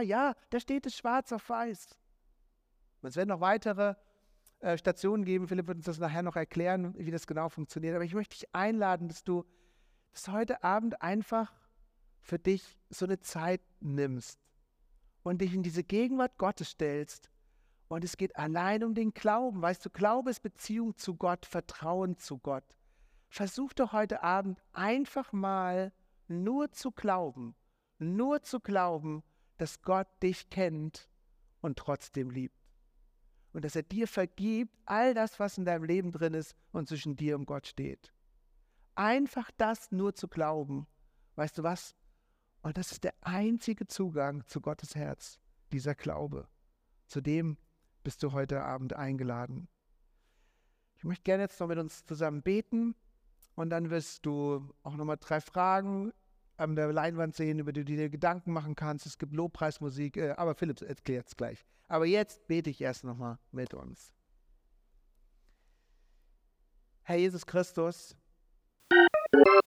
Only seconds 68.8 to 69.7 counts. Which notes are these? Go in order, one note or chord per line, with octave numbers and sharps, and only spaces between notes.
F4 F#5 G5 A#5
D#5
C#4 G#4 A4 F#5
G4 D5 C6 E6